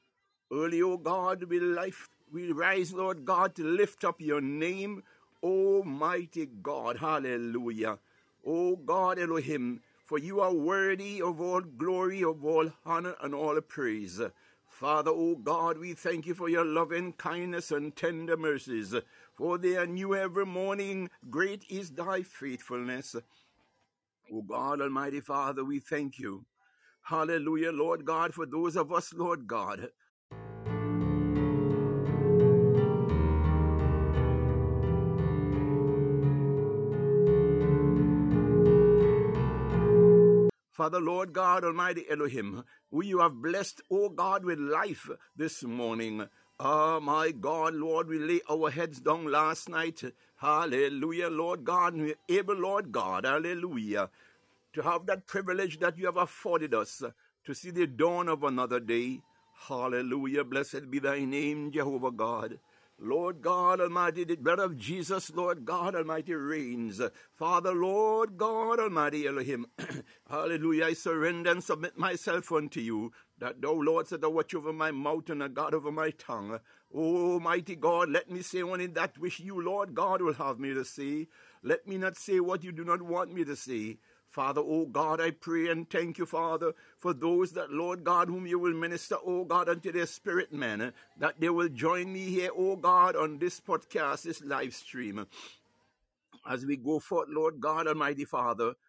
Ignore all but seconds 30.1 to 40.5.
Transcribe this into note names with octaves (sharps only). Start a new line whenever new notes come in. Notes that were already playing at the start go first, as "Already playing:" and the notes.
A1
A2 F3 A3 D4
D2
C#3 F#3 A3 C#4
G#1
G#2 F3 A3
B2
G3 A#3
D#2
D#3 G3
C2
B2 G3 B3
G2
E3 G3
D2
C#3 F#3 A3
D2
C#3 F#3
A2
F3 G#3
D2
D3 F3 A3
B1
A#2 F3 G#3
C2
A#2 F#3 A3
C2
A#2 F3 G#3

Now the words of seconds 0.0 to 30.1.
Early, O God, we, life, we rise, Lord God, to lift up your name, Almighty God. Hallelujah. O God Elohim, for you are worthy of all glory, of all honor, and all praise. Father, O God, we thank you for your loving kindness and tender mercies, for they are new every morning. Great is thy faithfulness. O God, Almighty Father, we thank you. Hallelujah, Lord God, for those of us, Lord God.